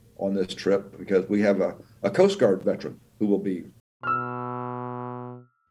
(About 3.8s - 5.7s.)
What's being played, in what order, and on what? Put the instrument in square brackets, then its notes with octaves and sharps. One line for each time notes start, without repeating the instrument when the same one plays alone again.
[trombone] B2 [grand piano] E6 F6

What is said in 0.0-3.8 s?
on this trip because we have a, a Coast Guard veteran who will be